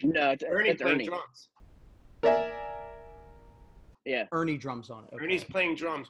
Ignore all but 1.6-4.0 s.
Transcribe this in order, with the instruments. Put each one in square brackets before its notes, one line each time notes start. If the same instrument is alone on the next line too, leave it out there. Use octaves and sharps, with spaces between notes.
[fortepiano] A#4 D5 E5 G#5